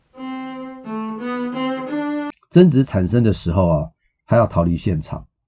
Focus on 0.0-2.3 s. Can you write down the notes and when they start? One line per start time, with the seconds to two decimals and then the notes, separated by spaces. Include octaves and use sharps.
0.16 C4
0.85 A3
1.19 B3
1.53 C4
1.88 D4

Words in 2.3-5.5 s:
争执产生的时候啊。”他要逃离现场，